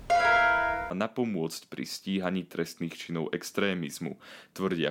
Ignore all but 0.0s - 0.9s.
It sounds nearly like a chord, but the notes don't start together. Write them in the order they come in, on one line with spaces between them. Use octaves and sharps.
F5 B4 E4 A#4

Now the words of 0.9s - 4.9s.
napomôcť pri stíhaní trestných činov extrémizmu, tvrdia